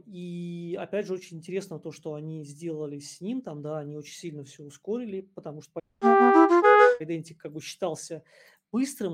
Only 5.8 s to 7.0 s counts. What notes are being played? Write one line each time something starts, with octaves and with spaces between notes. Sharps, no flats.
A#3 G4
B3
E4
F4
G#4 B4
B4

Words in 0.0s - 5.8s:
и опять же очень интересно то, что они сделали с ним, там, да, они очень сильно все ускорили, потому что